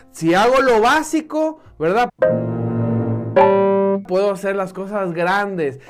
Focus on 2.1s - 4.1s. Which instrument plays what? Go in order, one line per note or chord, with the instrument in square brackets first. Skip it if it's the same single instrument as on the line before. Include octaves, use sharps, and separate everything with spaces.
[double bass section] A1 A#2 [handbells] C5 D#5
[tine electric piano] G3 [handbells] C#5 G5 A5